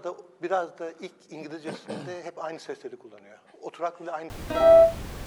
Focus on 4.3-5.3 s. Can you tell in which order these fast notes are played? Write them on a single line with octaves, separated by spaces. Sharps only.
D#4 E5 G4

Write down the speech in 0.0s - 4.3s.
da biraz da ilk İngilizcesinde hep aynı sesleri kullanıyor. Oturaklı ile aynı